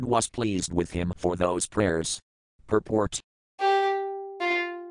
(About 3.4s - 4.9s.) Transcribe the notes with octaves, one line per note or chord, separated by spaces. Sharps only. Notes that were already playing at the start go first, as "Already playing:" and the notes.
G4
F4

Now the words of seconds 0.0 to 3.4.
was pleased with him for those prayers. Purport